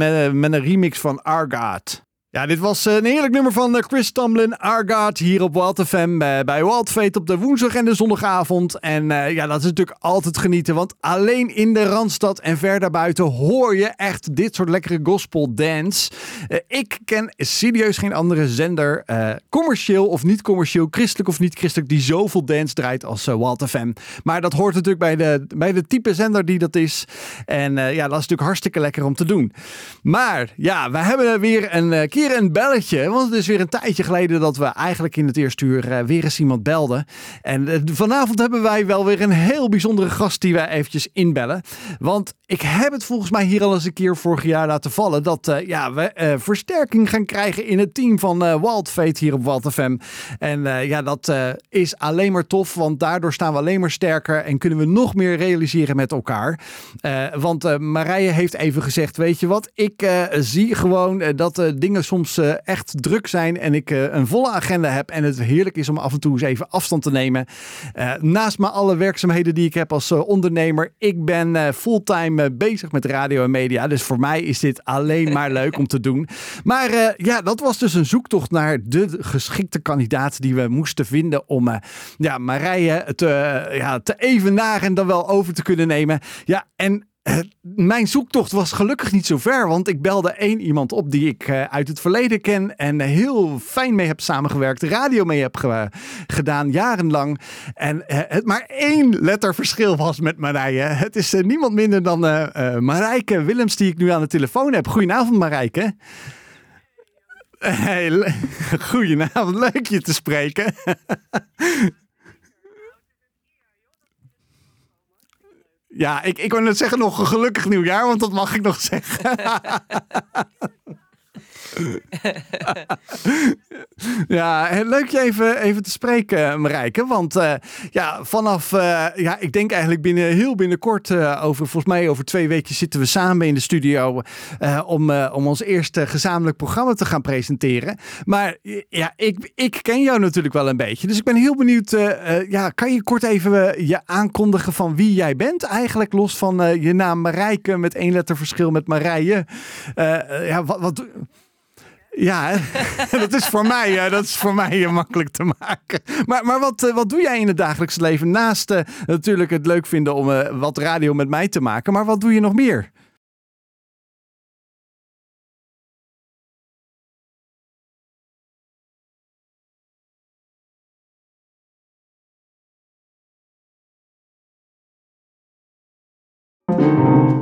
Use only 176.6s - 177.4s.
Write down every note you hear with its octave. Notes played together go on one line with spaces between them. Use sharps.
F3
D3
D#3
C3
D#3
D3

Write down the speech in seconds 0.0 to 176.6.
met, met een remix van Argot. Ja, dit was een heerlijk nummer van eh, Chris Tomlin, Argard, hier op Wild FM bij, bij Wild Fate op de woensdag en de zondagavond. En ja, dat is natuurlijk altijd genieten, want alleen in de Randstad en ver daarbuiten hoor je echt dit soort lekkere gospel dance. Ik ken serieus geen andere zender, commercieel of niet commercieel, christelijk of niet christelijk, die zoveel dance draait als Wild FM. Maar dat hoort natuurlijk bij de, bij de type zender die dat is. En ja, dat is natuurlijk hartstikke lekker om te doen. Maar ja, we hebben weer een keer een belletje. Want het is weer een tijdje geleden dat we eigenlijk in het eerste uur uh, weer eens iemand belden. En uh, vanavond hebben wij wel weer een heel bijzondere gast die wij eventjes inbellen. Want ik heb het volgens mij hier al eens een keer vorig jaar laten vallen. Dat uh, ja, we versterking gaan krijgen in het team van Fate hier op Wild FM. En ja, dat is alleen maar tof. Want daardoor staan we alleen maar sterker. En kunnen we nog meer realiseren met elkaar. want Marije heeft even gezegd, weet je wat? Ik zie gewoon dat dingen soms uh, echt druk zijn en ik uh, een volle agenda heb en het heerlijk is om af en toe eens even afstand te nemen. Uh, naast me alle werkzaamheden die ik heb als ondernemer, ik ben fulltime bezig met radio en media. Dus voor mij is dit alleen maar leuk om te doen. Maar ja, dat was dus een zoektocht naar de geschikte kandidaat die we moesten vinden om ja, Marije te, ja, te evenaren en dan wel over te kunnen nemen. Ja, en eh, mijn zoektocht was gelukkig niet zo ver, want ik belde één iemand op die ik uh, uit het verleden ken en heel fijn mee heb samengewerkt, radio mee heb ge gedaan, jarenlang. En uh, het maar één letter verschil was met Marije. Het is niemand minder dan Marijke Willems die ik nu aan de telefoon heb. Goedenavond Marijke. Hey, goedenavond, leuk je te spreken. Ja, ik, ik wil net zeggen nog een gelukkig nieuwjaar, want dat mag ik nog zeggen. ja, leuk je even, even te spreken, Marijke. Want uh, ja, vanaf, uh, ja, ik denk eigenlijk binnen heel binnenkort, uh, over, volgens mij over twee weken zitten we samen in de studio om, om ons eerste gezamenlijk programma te gaan presenteren. Maar ja, ik, ik ken jou natuurlijk wel een beetje. Dus ik ben heel benieuwd, ja, kan je kort even je aankondigen van wie jij bent? Eigenlijk los van je naam Marijke met één letter verschil met Marije. ja, wat, wat ja, dat is voor mij, dat is voor mij makkelijk te maken. Maar, maar wat, eh, wat doe jij in het dagelijks leven? Naast natuurlijk het leuk vinden om wat radio met mij te maken. Maar wat doe je nog meer?